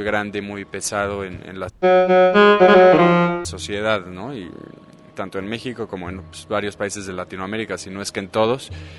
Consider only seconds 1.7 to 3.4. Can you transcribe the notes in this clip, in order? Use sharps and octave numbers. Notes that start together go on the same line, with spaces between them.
F#3
F#3
G#3
F#3
G#3
F#3
D#3
F3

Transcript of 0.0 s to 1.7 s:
grande, muy pesado en, la